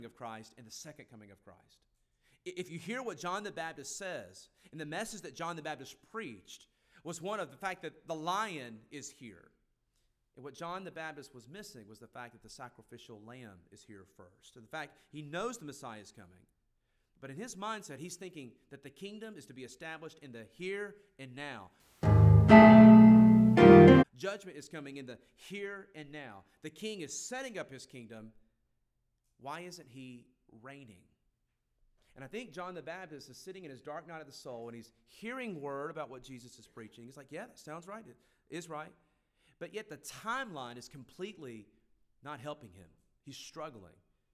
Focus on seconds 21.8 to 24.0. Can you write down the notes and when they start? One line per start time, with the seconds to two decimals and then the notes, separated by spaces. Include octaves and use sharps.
22.03 D#2 G#2
22.48 B1 A3 G#4 E5 A5
23.57 F#2 D#3 E3 G3 A#3 F4
23.88 C4